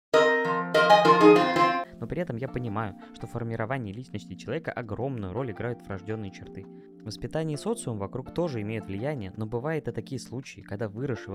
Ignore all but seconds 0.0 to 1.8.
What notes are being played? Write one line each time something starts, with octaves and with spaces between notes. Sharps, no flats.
C4 A#4 D#5
F3
F3 A#4 D#5
D#5 G#5
F3 F4 A#4
D#4 G#4
F2 C4 F4
C4 F4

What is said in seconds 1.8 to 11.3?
но при этом я понимаю, что в формировании личности человека огромную роль играют врожденные черты. Воспитание и социум вокруг тоже имеют влияние, но бывают и такие случаи, когда выросший в